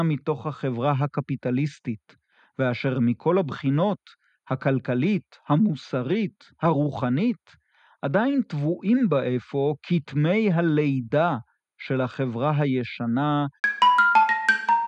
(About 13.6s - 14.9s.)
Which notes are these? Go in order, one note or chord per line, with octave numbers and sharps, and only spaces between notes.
G#6
B5
F6
A5
A#6
G6
A#5